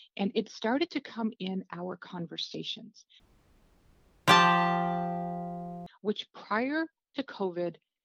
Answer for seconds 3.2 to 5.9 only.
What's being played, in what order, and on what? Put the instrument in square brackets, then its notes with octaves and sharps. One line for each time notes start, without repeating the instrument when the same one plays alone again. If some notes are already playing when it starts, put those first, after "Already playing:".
[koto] F3 G4 A5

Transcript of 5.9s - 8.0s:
which prior to COVID